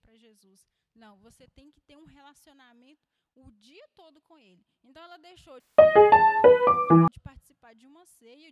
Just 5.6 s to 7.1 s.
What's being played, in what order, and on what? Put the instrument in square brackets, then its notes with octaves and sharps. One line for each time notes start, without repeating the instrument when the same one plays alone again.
[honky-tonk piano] D#5
G#4
A5
B4
D6
E3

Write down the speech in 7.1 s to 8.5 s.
de participar de uma ceia,